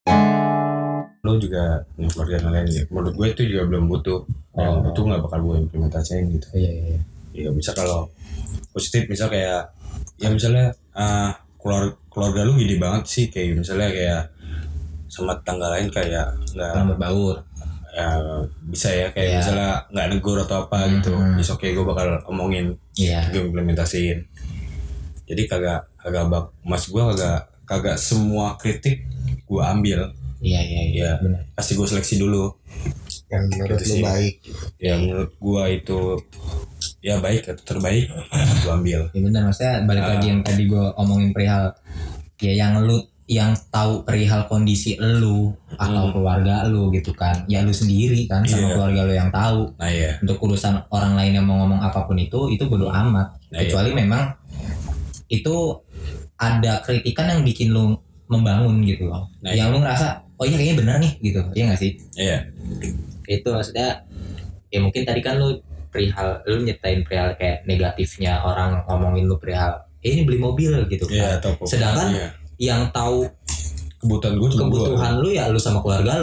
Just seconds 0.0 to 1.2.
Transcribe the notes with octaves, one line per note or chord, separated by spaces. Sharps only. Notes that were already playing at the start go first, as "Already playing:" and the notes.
D3 G#3 E5 F#5 G#5